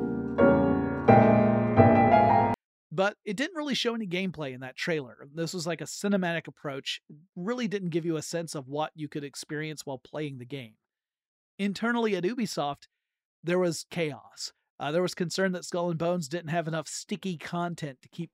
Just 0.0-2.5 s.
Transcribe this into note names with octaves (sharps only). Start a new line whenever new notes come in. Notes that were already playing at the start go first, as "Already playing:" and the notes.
Already playing: E2 C#3 G3 A#3 A#4
E2 C#3 G3 A#3 A#4 C#5
A#1 A#2 G#3 E5 G5
A#1 A#2 G#3 E5 G5
E5 G5
F5 G#5
G5 A#5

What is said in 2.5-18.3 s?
but it didn't really show any gameplay in that trailer. This was like a cinematic approach, really didn't give you a sense of what you could experience while playing the game. Internally at Ubisoft, there was chaos. Uh, there was concern that Skull and Bones didn't have enough sticky content to keep